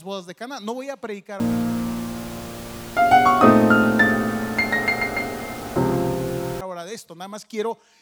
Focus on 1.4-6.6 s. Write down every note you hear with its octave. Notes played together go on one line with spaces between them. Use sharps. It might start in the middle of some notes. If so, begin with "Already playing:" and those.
Already playing: A#2 F3 A#3 D#4
F5
F#5
C#6
A#2 A3 C4 D#4 D#6
F6
A6
C7
A#6
C7
C7
C7
C#2 C3 F3 C4